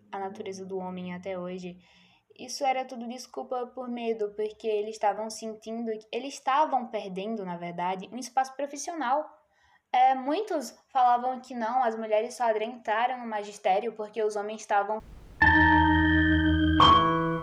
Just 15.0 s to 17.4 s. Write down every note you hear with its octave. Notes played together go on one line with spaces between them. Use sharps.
E2 D#4 A5 A#5 G6
E3 E4 C#6 G7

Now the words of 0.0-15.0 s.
a natureza do homem até hoje, isso era tudo desculpa por medo, porque eles estavam sentindo, eles estavam perdendo, na verdade, um espaço profissional. É, muitos falavam que não, as mulheres só entraram no magistério porque os homens estavam